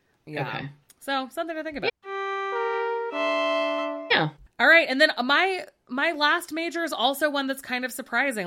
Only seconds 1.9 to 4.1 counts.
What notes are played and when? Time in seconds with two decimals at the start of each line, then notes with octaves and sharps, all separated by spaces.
2.05 G4
2.53 A#4
3.12 D4 E5 C6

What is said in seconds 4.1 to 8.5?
Yeah. All right, and then my my last major is also one that's kind of surprising.